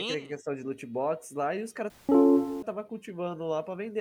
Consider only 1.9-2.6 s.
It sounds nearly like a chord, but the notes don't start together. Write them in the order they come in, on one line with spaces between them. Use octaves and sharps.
C#4 A4 F4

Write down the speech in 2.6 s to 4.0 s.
estavam cultivando lá pra vender